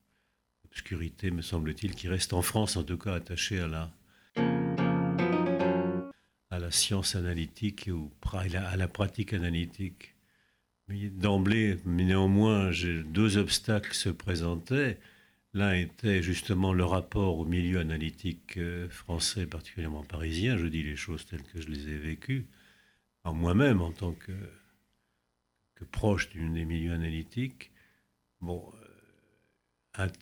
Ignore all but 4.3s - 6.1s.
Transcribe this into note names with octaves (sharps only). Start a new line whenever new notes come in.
F2 C#3 F3 A#3
F2 C#3 F3 A#3
F#2 F3 B3
D#4
C#4
F#2 F3 C#4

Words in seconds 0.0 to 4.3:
d'obscurités, me semble-t-il, qui restent en France en tout cas attachées à la,